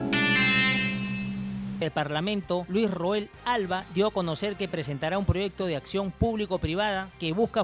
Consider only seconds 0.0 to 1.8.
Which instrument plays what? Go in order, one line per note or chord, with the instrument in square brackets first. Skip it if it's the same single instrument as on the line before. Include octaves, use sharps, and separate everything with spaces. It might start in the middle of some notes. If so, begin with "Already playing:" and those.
Already playing: [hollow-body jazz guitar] C2 B2 G#3 C#4 E4
[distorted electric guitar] D4
C4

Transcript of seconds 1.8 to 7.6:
del Parlamento, Luis Roel Alba, dio a conocer que presentará un proyecto de acción público-privada que busca